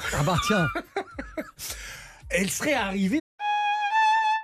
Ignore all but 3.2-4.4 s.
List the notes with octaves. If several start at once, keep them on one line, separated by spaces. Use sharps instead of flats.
G#5
A5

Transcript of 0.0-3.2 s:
Ah bah tiens, Elle serait arrivée